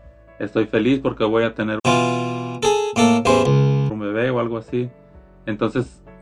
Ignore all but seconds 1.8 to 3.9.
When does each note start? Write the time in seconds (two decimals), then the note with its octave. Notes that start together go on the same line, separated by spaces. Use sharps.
1.85 B2 E3 F4
2.63 G#4 A4
2.96 A2 A#3 A4
3.25 A1 E2 E3 C5
3.46 C#2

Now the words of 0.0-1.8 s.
estoy feliz porque voy a tener